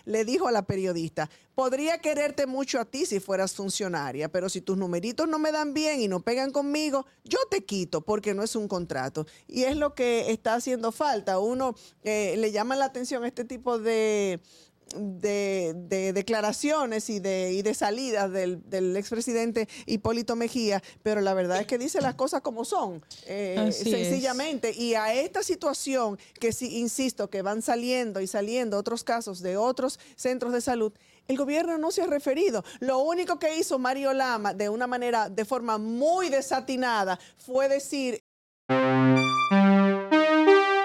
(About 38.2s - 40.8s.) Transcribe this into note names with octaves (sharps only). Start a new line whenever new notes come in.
C3
D6
G3
D#4
G4